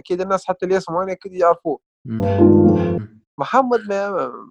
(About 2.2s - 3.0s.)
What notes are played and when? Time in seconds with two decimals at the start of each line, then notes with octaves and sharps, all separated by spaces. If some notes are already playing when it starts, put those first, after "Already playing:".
Already playing: G2
2.38 D#3 G#3 D4 F4
2.64 F2